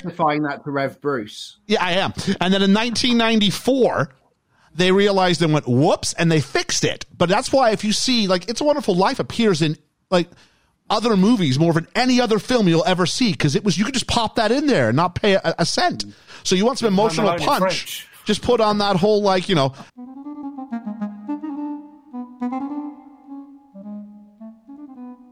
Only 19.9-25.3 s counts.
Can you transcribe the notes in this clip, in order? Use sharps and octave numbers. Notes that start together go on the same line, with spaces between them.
B3
C4
C#4
D4
D4
C#4
C4
A#3
G#3
G#3
D4
D#4
C#4
D4
B3
B3
C4
C#4
D4
C#4
G3
G#3
A3
C#4
D4
C4
B3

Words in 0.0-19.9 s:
justifying that to Rev Bruce. Yeah, I am. And then in 1994, they realized and went, whoops, and they fixed it. But that's why if you see, like, It's a Wonderful Life appears in, like, other movies more than any other film you'll ever see because it was, you could just pop that in there and not pay a, a cent. So you want some emotional punch. Just put on that whole, like, you know,